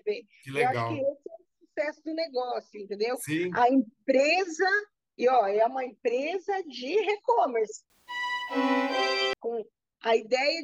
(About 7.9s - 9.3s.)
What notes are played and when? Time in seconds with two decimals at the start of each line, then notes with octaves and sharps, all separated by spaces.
8.10 B5
8.52 C4 C#4 B4 E5
8.93 G4 C5 E5 G6 D7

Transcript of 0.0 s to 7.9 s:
ver. que Eu acho que esse legal. é o sucesso do negócio, entendeu? Sim, A empresa, e ó, é uma empresa de e-commerce,